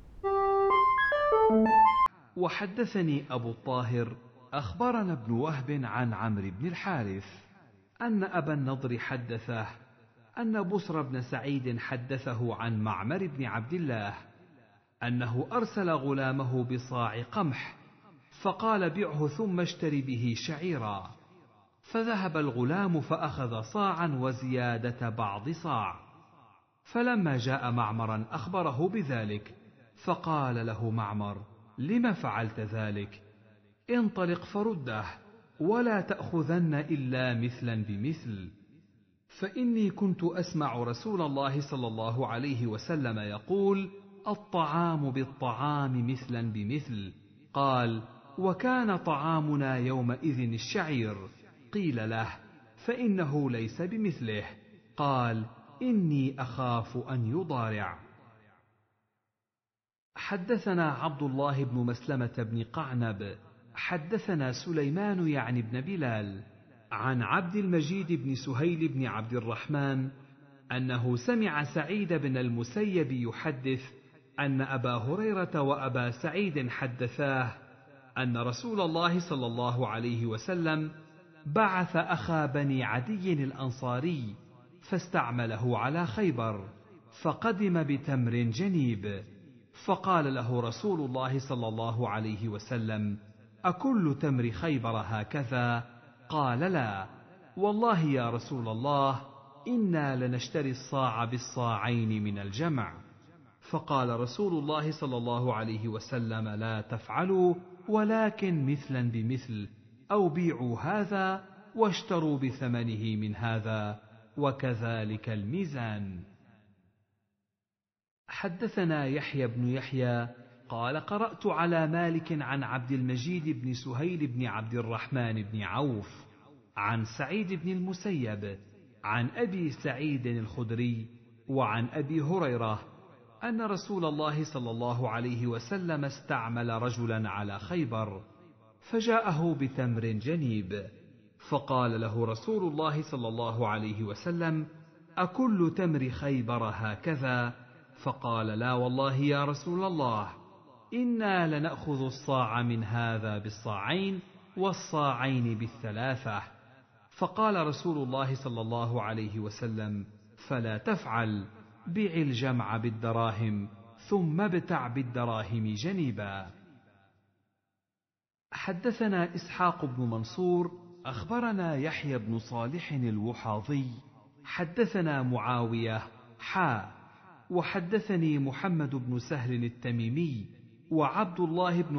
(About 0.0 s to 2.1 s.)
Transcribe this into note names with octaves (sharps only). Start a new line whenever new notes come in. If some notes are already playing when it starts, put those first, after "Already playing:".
G4
G4
C6
G#6
D5
A4
A3
A5
C6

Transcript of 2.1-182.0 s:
وحدثني أبو الطاهر أخبرنا ابن وهب عن عمرو بن الحارث أن أبا النضر حدثه أن بصر بن سعيد حدثه عن معمر بن عبد الله أنه أرسل غلامه بصاع قمح فقال بعه ثم اشتر به شعيرا. فذهب الغلام فأخذ صاعا وزيادة بعض صاع. فلما جاء معمرا أخبره بذلك فقال له معمر لم فعلت ذلك؟ انطلق فرده ولا تأخذن إلا مثلا بمثل. فإني كنت أسمع رسول الله صلى الله عليه وسلم يقول الطعام بالطعام مثلا بمثل. قال وكان طعامنا يومئذ الشعير. قيل له فإنه ليس بمثله. قال إني أخاف أن يضارع. حدثنا عبد الله بن مسلمة بن قعنب. حدثنا سليمان يعني بن بلال. عن عبد المجيد بن سهيل بن عبد الرحمن أنه سمع سعيد بن المسيب يحدث أن أبا هريرة وأبا سعيد حدثاه أن رسول الله صلى الله عليه وسلم بعث أخا بني عدي الأنصاري فاستعمله على خيبر فقدم بتمر جنيب. فقال له رسول الله صلى الله عليه وسلم أكل تمر خيبر هكذا؟ قال لا. والله يا رسول الله إنا لنشتري الصاع بالصاعين من الجمع. فقال رسول الله صلى الله عليه وسلم لا تفعلوا. ولكن مثلا بمثل أو بيعوا هذا واشتروا بثمنه من هذا وكذلك الميزان. حدثنا يحيى بن يحيى قال قرأت على مالك عن عبد المجيد بن سهيل بن عبد الرحمن بن عوف عن سعيد بن المسيب عن أبي سعيد الخدري وعن أبي هريرة أن رسول الله صلى الله عليه وسلم استعمل رجلا على خيبر فجاءه بتمر جنيب فقال له رسول الله صلى الله عليه وسلم أكل تمر خيبر هكذا؟ فقال لا والله يا رسول الله إنا لنأخذ الصاع من هذا بالصاعين والصاعين بالثلاثة. فقال رسول الله صلى الله عليه وسلم فلا تفعل. بع الجمع بالدراهم ثم ابتع بالدراهم جنيبا. حدثنا إسحاق بن منصور أخبرنا يحيى بن صالح الوحاضي حدثنا معاوية حا وحدثني محمد بن سهل التميمي وعبد الله بن